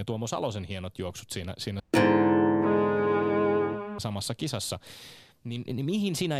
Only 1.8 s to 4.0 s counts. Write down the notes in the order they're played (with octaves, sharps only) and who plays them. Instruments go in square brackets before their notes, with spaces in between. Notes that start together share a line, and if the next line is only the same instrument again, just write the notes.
[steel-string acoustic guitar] E2 G#2 D3 [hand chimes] E4
[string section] G#3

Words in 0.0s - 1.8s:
ja Tuomo Salosen hienot juoksut siinä, siinä